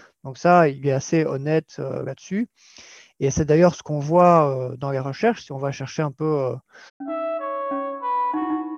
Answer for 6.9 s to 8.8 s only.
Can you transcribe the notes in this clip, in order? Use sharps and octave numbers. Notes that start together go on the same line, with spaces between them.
C#4
D#4 E5
C#5
C#4
B4
D#4 F#4
E4
D#4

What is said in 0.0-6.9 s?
Donc ça, il est assez honnête là-dessus. Et c'est d'ailleurs ce qu'on voit dans les recherches. Si on va chercher un peu